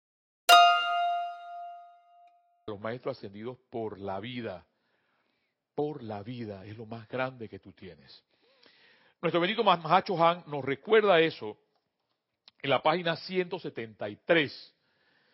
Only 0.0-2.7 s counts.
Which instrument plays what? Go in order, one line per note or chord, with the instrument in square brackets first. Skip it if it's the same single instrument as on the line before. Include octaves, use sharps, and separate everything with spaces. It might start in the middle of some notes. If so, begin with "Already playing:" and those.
[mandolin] F5 D#6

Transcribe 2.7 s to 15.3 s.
los maestros ascendidos por la vida. Por la vida, es lo más grande que tú tienes. Nuestro bendito Mahacho Han nos recuerda eso en la página 173.